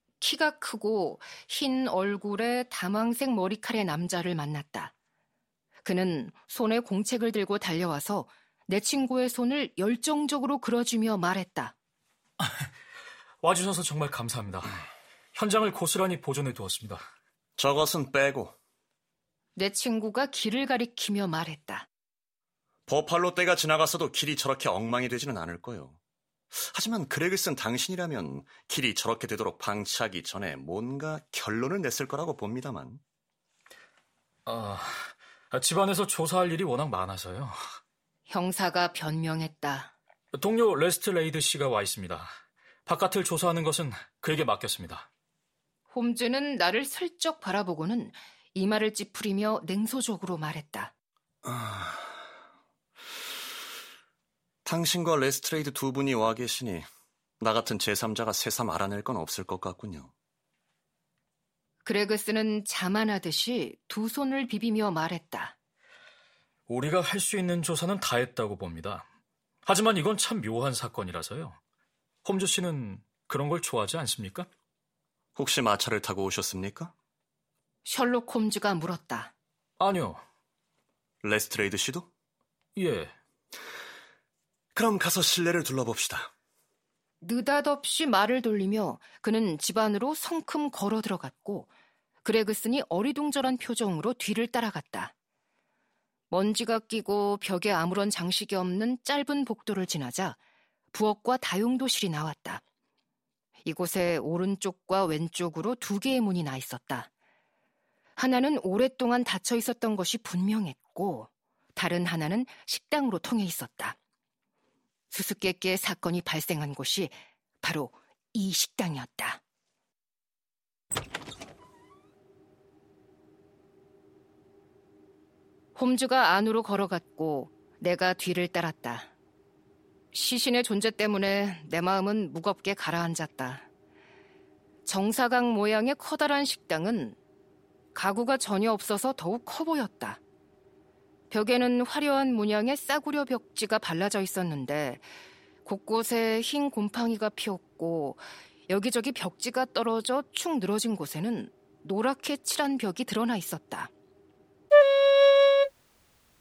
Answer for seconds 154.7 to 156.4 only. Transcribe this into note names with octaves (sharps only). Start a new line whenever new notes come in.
D5
C#5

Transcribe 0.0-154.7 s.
키가 크고 흰 얼굴에 다망색 머리칼의 남자를 만났다. 그는 손에 공책을 들고 달려와서 내 친구의 손을 열정적으로 그려주며 말했다. 와주셔서 정말 감사합니다. 현장을 고스란히 보존해 두었습니다. 저것은 빼고. 내 친구가 길을 가리키며 말했다. 버팔로 때가 지나갔어도 길이 저렇게 엉망이 되지는 않을 거요. 하지만 그레그슨 당신이라면 길이 저렇게 되도록 방치하기 전에 뭔가 결론을 냈을 거라고 봅니다만. 아, 집안에서 조사할 일이 워낙 많아서요. 형사가 변명했다. 동료 레스트 레이드 씨가 와 있습니다. 바깥을 조사하는 것은 그에게 맡겼습니다. 홈즈는 나를 슬쩍 바라보고는 이마를 찌푸리며 냉소적으로 말했다. 아... 당신과 레스트레이드 두 분이 와 계시니 나 같은 제3자가 새삼 알아낼 건 없을 것 같군요. 그레그스는 자만하듯이 두 손을 비비며 말했다. 우리가 할 수 있는 조사는 다 했다고 봅니다. 하지만 이건 참 묘한 사건이라서요. 홈즈 씨는 그런 걸 좋아하지 않습니까? 혹시 마차를 타고 오셨습니까? 셜록 홈즈가 물었다. 아니요. 레스트레이드 씨도? 예. 그럼 가서 실내를 둘러봅시다. 느닷없이 말을 돌리며 그는 집 안으로 성큼 걸어 들어갔고 그레그슨이 어리둥절한 표정으로 뒤를 따라갔다. 먼지가 끼고 벽에 아무런 장식이 없는 짧은 복도를 지나자 부엌과 다용도실이 나왔다. 이곳에 오른쪽과 왼쪽으로 두 개의 문이 나 있었다. 하나는 오랫동안 닫혀 있었던 것이 분명했고, 다른 하나는 식당으로 통해 있었다. 수수께끼의 사건이 발생한 곳이 바로 이 식당이었다. 홈즈가 안으로 걸어갔고 내가 뒤를 따랐다. 시신의 존재 때문에 내 마음은 무겁게 가라앉았다. 정사각 모양의 커다란 식당은 가구가 전혀 없어서 더욱 커 보였다. 벽에는 화려한 문양의 싸구려 벽지가 발라져 있었는데 곳곳에 흰 곰팡이가 피었고 여기저기 벽지가 떨어져 축 늘어진 곳에는 노랗게 칠한 벽이 드러나 있었다.